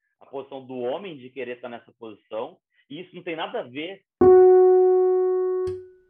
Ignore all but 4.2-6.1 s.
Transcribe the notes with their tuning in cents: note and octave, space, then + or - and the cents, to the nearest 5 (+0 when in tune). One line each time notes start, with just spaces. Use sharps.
F#4 -5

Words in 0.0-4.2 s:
a posição do homem de querer estar nessa posição, e isso não tem nada a ver